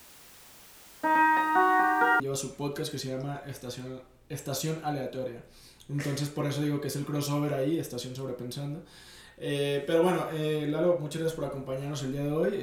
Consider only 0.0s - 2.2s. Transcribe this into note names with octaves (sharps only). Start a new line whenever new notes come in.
D#4
D#4
A#5
F#4
G4
A#4